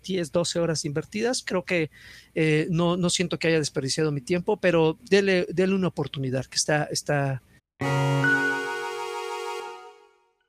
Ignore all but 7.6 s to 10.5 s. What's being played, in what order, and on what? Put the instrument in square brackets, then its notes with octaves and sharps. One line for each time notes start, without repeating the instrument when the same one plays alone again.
[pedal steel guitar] C#3 [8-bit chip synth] F#4 G#4 A#4
[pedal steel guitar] F#6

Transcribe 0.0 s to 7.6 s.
10, 12 horas invertidas. Creo que eh, no, no siento que haya desperdiciado mi tiempo, pero dele, una oportunidad, que está, está,